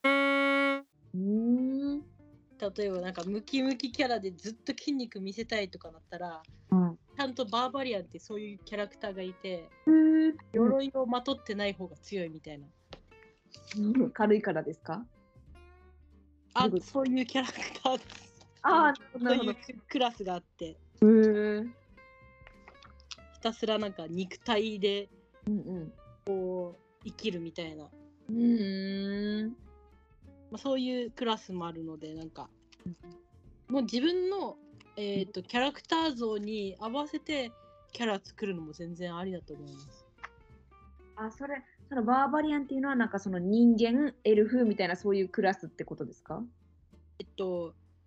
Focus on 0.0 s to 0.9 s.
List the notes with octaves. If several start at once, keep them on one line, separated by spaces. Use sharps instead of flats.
C#4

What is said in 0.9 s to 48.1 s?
うーん。例えばなんかムキムキキャラでずっと筋肉見せたいとかなったらうん。ちゃんとバーバリアンってそういうキャラクターがいて鎧鎧をまとってない方が強いみたいな軽いからですか？あそういうキャラクターですああ、なるほど。クラスがあってへえ。ひたすらなんか肉体でうんうん。生きるみたいな、うーん。まあ、そういうクラスもあるのでなんかもう自分の、えー、とキャラクター像に合わせてキャラ作るのも全然ありだと思います。あ、それ、そのバーバリアンっていうのはなんかその人間、エルフみたいなそういうクラスってことですか？えっと、